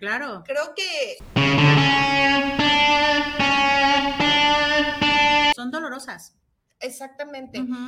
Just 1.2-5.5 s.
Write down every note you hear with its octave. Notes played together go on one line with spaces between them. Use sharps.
C#3
D3
C#4
D4
C#4
D4
D4